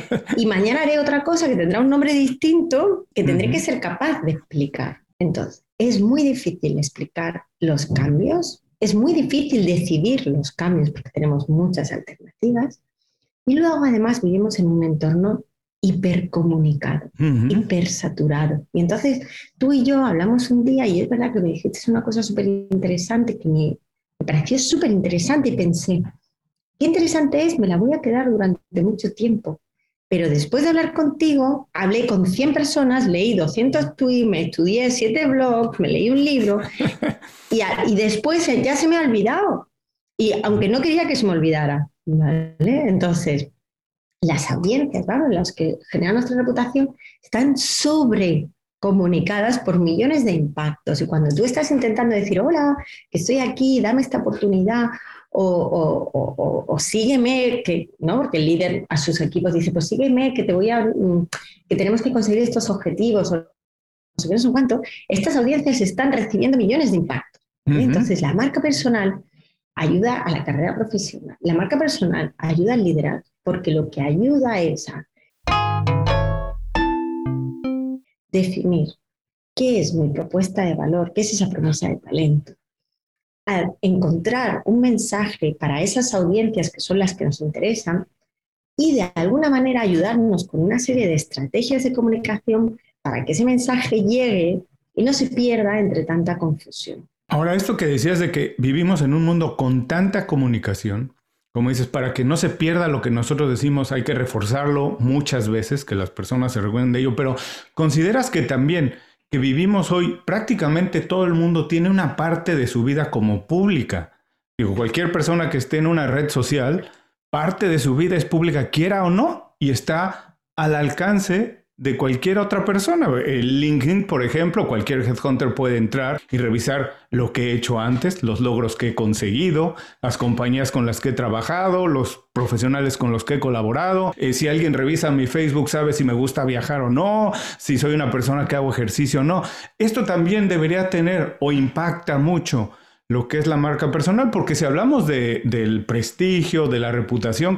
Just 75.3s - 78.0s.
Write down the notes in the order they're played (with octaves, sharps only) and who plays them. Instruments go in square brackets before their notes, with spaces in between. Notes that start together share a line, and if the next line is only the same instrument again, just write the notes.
[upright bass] G#2 D#3 [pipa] F4 G#4
[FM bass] C#3 [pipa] E3
[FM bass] E1 [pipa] F3 A3 C#5
[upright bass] C4 E4 [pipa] A5
[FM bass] C3
C4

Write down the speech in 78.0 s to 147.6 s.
definir qué es mi propuesta de valor, qué es esa promesa de talento, a encontrar un mensaje para esas audiencias que son las que nos interesan y de alguna manera ayudarnos con una serie de estrategias de comunicación para que ese mensaje llegue y no se pierda entre tanta confusión. Ahora, esto que decías de que vivimos en un mundo con tanta comunicación, como dices, para que no se pierda lo que nosotros decimos, hay que reforzarlo muchas veces, que las personas se recuerden de ello, pero consideras que también que vivimos hoy, prácticamente todo el mundo tiene una parte de su vida como pública. Digo, cualquier persona que esté en una red social, parte de su vida es pública, quiera o no, y está al alcance de cualquier otra persona. El LinkedIn, por ejemplo, cualquier headhunter puede entrar y revisar lo que he hecho antes, los logros que he conseguido, las compañías con las que he trabajado, los profesionales con los que he colaborado. Eh, si alguien revisa mi Facebook, sabe si me gusta viajar o no, si soy una persona que hago ejercicio o no. Esto también debería tener o impacta mucho lo que es la marca personal, porque si hablamos de, del prestigio, de la reputación